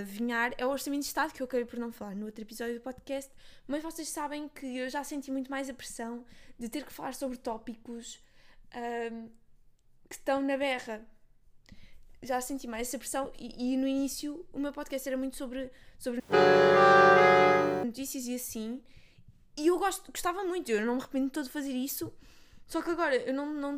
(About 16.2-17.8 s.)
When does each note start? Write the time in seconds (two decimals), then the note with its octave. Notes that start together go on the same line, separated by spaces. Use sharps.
16.31 G2 D3 F#3 G#4
16.74 G4
17.16 G#4